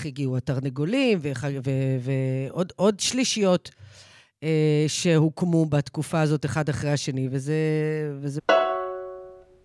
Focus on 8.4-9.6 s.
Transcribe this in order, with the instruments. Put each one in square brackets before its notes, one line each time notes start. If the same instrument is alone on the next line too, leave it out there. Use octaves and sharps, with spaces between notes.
[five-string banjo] F#4 C#5 E5 F#5